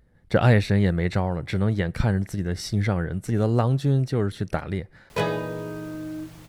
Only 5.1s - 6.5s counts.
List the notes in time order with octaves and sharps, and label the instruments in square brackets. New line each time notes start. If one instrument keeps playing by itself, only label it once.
[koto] A#2 E3 [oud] D#4 G#4 B4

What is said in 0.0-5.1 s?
这爱神也没招了，只能眼看着自己的心上人，自己的郎君就是去打猎